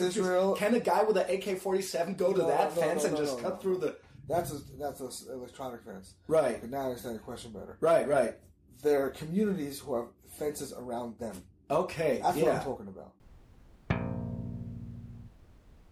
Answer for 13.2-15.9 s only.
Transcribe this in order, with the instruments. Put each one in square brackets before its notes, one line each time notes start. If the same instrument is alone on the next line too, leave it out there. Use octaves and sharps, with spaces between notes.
[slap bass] A#1 G2 C3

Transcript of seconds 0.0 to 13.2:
Israel. Can a guy with an AK forty seven go to that fence and just cut through the? That's a that's a s- electronic fence. Right. Okay, now I understand the question better. Right, right. There are communities who have fences around them. Okay, That's yeah, what I'm talking about.